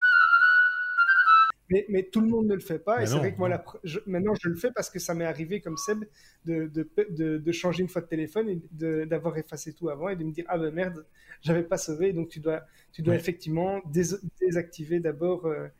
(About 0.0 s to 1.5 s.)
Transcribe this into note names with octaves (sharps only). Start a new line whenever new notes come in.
F#6
F6
E6
F6
F#6
F6
G6
F#6
E6